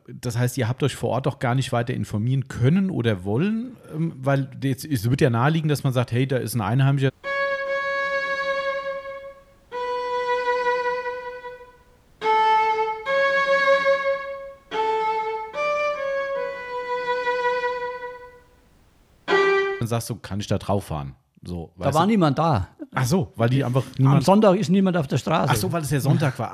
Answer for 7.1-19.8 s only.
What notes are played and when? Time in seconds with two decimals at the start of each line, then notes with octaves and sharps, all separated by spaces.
7.25 C#5
7.67 C#5
9.73 B4
12.22 A4
13.06 C#5
14.72 A4
15.54 D5
15.95 C#5
16.37 B4
19.28 G4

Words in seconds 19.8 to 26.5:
und sagst du, kann ich da drauf fahren? So, Da war du? niemand da. Ach so, weil die einfach Am niemand. Sonntag ist niemand auf der Straße. Ach so, weil es ja Sonntag war.